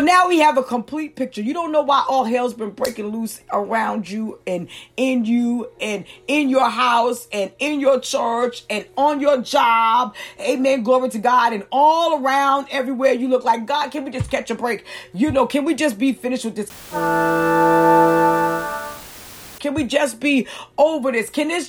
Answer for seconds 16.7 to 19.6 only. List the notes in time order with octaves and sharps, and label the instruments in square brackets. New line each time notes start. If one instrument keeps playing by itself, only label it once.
[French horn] E3 [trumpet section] A3 D4 A5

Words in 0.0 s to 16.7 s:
now we have a complete picture. You don't know why all hell's been breaking loose around you and in you and in your house and in your church and on your job. Amen. Glory to God. And all around everywhere you look like, God, can we just catch a break? You know, can we just be finished with this?